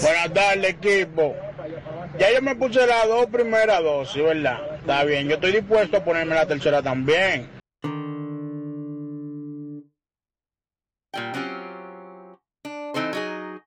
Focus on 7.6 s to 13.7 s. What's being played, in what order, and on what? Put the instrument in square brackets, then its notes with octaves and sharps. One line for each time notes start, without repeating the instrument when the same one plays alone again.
[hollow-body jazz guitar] D3 D#3
[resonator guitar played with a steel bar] A#2 G3 G5
F#3 C4 C#4 F4 G4
D4
E3 C4 D#4 A4 C5
F#3 D#4 G#4